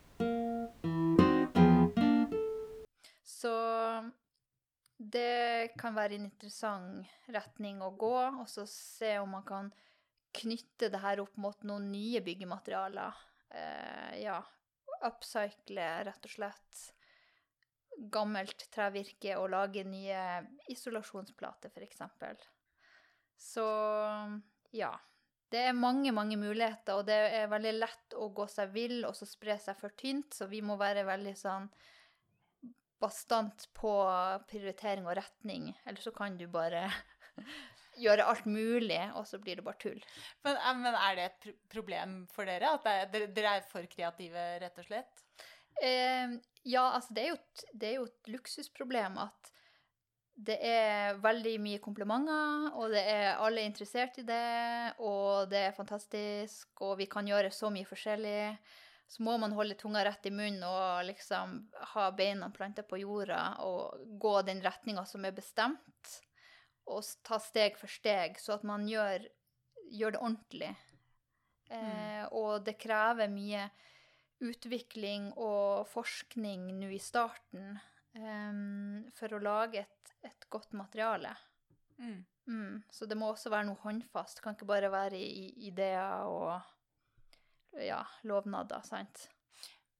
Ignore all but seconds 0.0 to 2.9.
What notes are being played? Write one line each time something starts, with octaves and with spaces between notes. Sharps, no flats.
A#3
E3
C4 D#4 F#4 C5 D5 D#5
E2 F3 B3 G#4 C5 G5
A#3 D4
A4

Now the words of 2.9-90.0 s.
Så det kan være en interessant retning å gå, og så se om man kan knytte det her opp mot noen nye byggematerialer. Eh, ja, upcycle rett og slett gammelt trevirke og lage nye isolasjonsplater, f.eks. Så ja. Det er mange, mange muligheter, og det er veldig lett å gå seg vill og så spre seg for tynt, så vi må være veldig sånn bastant på prioritering og retning, eller så kan du bare gjøre alt mulig, og så blir det bare tull. Men, eh, men er det et problem for dere? At dere er for kreative, rett og slett? Eh, ja, altså det er, jo, det er jo et luksusproblem at det er veldig mye komplimenter, og det er alle interessert i det, og det er fantastisk, og vi kan gjøre så mye forskjellig så må man holde tunga rett i munnen og liksom ha beina planta på jorda og gå den retninga som er bestemt, og ta steg for steg, så at man gjør, gjør det ordentlig. Eh, mm. og det krever mye utvikling og forskning nå i starten eh, for å lage et, et godt materiale. Mm. Mm, så det må også være noe håndfast. Det kan ikke bare være i, i ideer og ja, lovnader, sant.